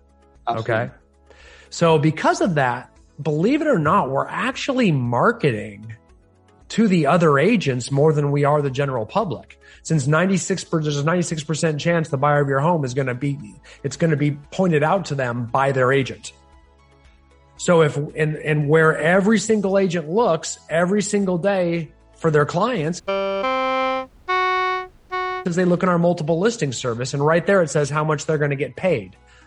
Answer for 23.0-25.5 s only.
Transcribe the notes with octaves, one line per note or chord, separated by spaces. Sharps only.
G3
C4
F#4
F#4